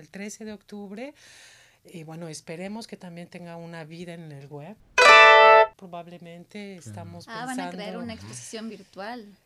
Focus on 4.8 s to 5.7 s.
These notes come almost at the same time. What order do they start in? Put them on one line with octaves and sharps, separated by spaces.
B4 E5 D5 A4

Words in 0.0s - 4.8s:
el 13 de octubre. Y bueno, esperemos que también tenga una vida en el web.